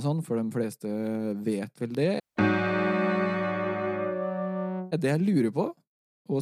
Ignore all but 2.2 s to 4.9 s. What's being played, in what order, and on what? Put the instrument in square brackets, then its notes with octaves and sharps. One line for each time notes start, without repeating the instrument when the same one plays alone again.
[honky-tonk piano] G#2 [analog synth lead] F#3 [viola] F#4 [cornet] D5